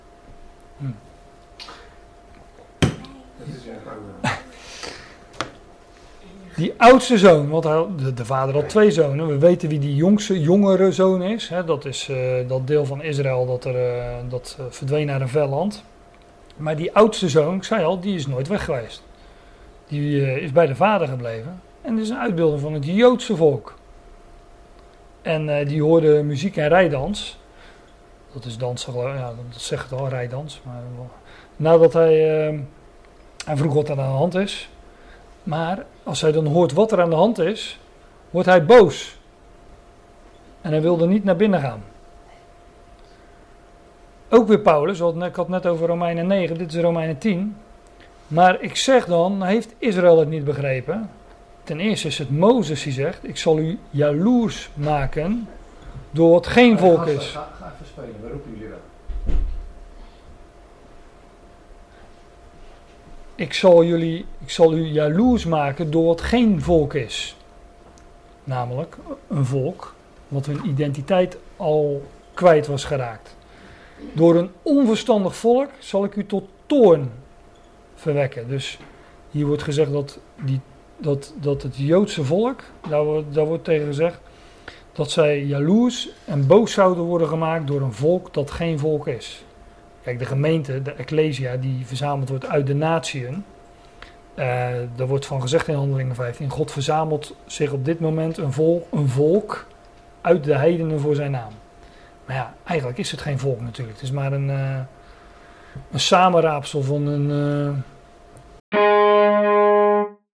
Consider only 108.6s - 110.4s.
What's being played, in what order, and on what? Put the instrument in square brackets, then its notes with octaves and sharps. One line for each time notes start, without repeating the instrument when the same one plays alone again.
[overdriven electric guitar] G#3 G#4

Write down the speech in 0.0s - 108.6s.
Hm. Die oudste zoon, want de, de, vader had twee zonen. We weten wie die jongste, jongere zoon is. Hè, dat is uh, dat deel van Israël dat, er, uh, dat uh, verdween naar een ver land. Maar die oudste zoon, ik zei al, die is nooit weg geweest. Die is bij de vader gebleven. En is een uitbeelding van het Joodse volk. En die hoorde muziek en rijdans. Dat is dansen, ja, dat zegt het al, rijdans. Maar nadat hij, hij vroeg wat er aan de hand is. Maar als hij dan hoort wat er aan de hand is, wordt hij boos. En hij wilde niet naar binnen gaan. Ook weer Paulus, ik had net over Romeinen 9, dit is Romeinen 10. Maar ik zeg dan, heeft Israël het niet begrepen? Ten eerste is het Mozes die zegt, ik zal u jaloers maken door wat geen volk is. Ga, ga even spelen, roepen jullie wel? ik zal, jullie, ik zal u jaloers maken door wat geen volk is. Namelijk een volk wat hun identiteit al kwijt was geraakt. Door een onverstandig volk zal ik u tot toorn verwekken. Dus hier wordt gezegd dat, die, dat, dat het Joodse volk, daar wordt, daar wordt tegen gezegd, dat zij jaloers en boos zouden worden gemaakt door een volk dat geen volk is. Kijk, de gemeente, de Ecclesia, die verzameld wordt uit de natieën. Uh, er wordt van gezegd in Handelingen 15: God verzamelt zich op dit moment een volk, een volk uit de heidenen voor zijn naam. Maar ja, eigenlijk is het geen volk natuurlijk. Het is maar een, uh, een samenraapsel van een, uh,